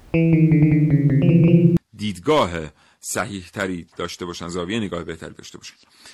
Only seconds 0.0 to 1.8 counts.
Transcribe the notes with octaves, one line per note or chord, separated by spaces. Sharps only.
E3
D#3
D3
D#3
D3
C#3
C3
F3
E3
E3
F3